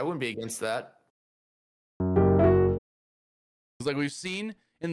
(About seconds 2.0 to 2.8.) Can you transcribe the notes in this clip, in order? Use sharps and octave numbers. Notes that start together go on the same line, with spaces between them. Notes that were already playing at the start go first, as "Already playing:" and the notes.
Already playing: F#2
F#1 G4
E4
F#1 F#4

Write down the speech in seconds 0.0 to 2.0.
wouldn't be against that.